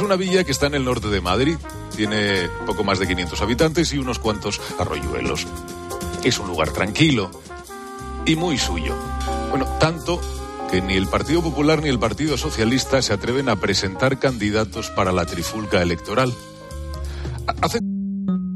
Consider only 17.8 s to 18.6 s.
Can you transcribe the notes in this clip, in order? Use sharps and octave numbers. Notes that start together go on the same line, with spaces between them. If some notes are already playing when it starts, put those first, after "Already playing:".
Already playing: G3
F#3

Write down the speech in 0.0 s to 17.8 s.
una villa que está en el norte de Madrid. Tiene poco más de 500 habitantes y unos cuantos arroyuelos. Es un lugar tranquilo y muy suyo. Bueno, tanto que ni el Partido Popular ni el Partido Socialista se atreven a presentar candidatos para la trifulca electoral. Hace